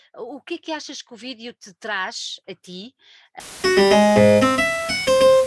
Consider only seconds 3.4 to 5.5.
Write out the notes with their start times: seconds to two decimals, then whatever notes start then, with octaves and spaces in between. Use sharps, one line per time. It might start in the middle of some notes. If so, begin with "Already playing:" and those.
3.64 F#4
3.77 G3
3.91 G#3
4.16 G#2
4.42 C4
4.58 E5
4.89 F#5
5.07 C5
5.21 C5